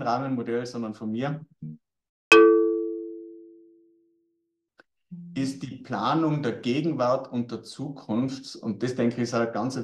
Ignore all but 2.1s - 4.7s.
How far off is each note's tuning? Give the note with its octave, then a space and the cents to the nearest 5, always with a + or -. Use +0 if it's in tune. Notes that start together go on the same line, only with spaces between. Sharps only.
E4 +35 A4 +0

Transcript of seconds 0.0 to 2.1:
Rahmenmodell, sondern von mir